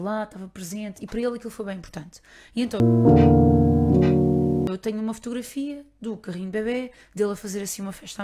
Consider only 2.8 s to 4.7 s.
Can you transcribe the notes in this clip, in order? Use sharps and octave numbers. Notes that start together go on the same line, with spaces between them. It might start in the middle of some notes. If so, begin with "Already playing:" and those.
Already playing: A#2 A#3 E4
E2 D3 A#3
D3 F#3 A#3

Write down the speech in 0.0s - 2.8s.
lá, estava presente, e para ele aquilo foi bem importante. E então